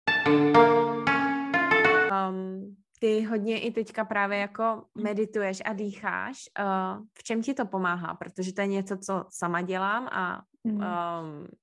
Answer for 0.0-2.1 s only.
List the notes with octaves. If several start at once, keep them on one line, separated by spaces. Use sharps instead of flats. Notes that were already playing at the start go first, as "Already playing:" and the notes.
A5
D3
A#3
C#4
F4
A4
F#4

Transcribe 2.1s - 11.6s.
um, ty hodně i teďka právě jako medituješ a dýcháš. Uh, v čem ti to pomáhá? Protože to je něco, co sama dělám a um,